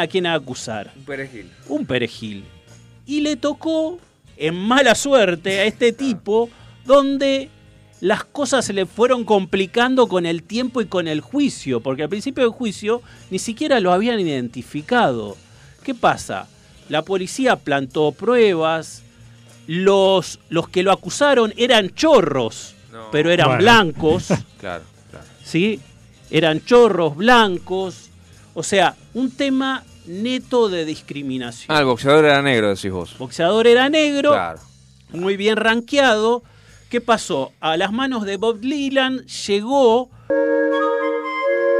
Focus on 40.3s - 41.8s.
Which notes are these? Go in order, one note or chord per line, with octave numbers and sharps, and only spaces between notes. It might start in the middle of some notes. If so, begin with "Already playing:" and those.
Already playing: D#4 A#4 C#5
C#6
D#6
C6
C6
F4 A#4 C#5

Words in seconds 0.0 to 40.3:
a quien acusar, Un perejil. un perejil. Y le tocó, en mala suerte, a este tipo, donde las cosas se le fueron complicando con el tiempo y con el juicio, porque al principio del juicio ni siquiera lo habían identificado. ¿Qué pasa? La policía plantó pruebas, los, los que lo acusaron eran chorros, No. pero eran Bueno. blancos. Claro, claro. ¿sí? Eran chorros blancos. O sea, un tema neto de discriminación. Ah, el boxeador era negro, decís vos. Boxeador era negro, Claro. muy bien rankeado. ¿Qué pasó? A las manos de Bob Dylan llegó